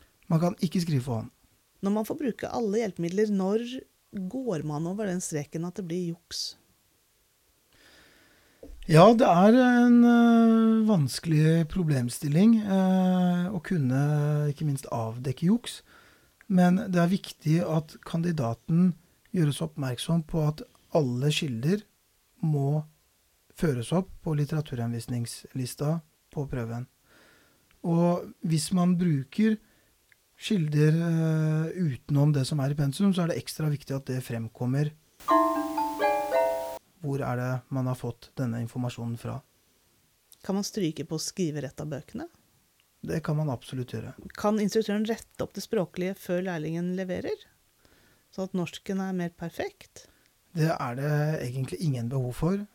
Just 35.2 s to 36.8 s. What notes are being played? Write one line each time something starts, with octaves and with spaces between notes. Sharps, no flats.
D#4 E4 E5 F#5 C6 D6
D4
A5
G#4 C#5 D5 F#5 G#5
C5 E5 F#5 A#5